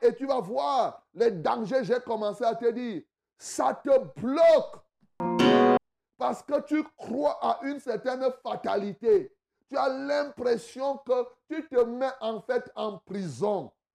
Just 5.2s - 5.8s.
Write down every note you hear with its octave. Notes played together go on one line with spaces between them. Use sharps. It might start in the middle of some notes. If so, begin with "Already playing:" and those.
Already playing: F3 A#3
B2 G#3 C#4